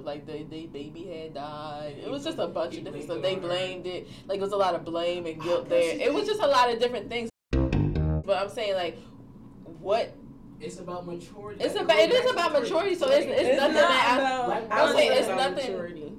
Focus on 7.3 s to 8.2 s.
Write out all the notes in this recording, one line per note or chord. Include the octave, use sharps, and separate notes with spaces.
C2
G1
D#2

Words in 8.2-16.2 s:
But I'm saying like, what? It's about maturity. It's about- it is about maturity, so Like, it's- it's nothing that I- Like, I would say it's nothing- Maturity.